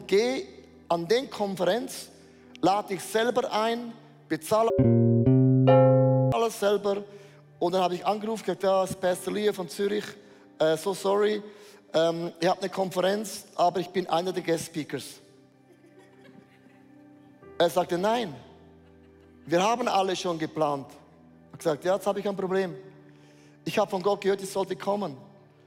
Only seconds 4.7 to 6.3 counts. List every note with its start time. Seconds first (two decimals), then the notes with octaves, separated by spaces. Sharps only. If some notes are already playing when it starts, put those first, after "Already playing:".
Already playing: G4 C#5
4.79 C3
4.84 A#2
5.26 C3
5.67 G#4 C5 F5 G#5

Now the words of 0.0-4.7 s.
geh an den Konferenz, lade dich selber ein, bezahle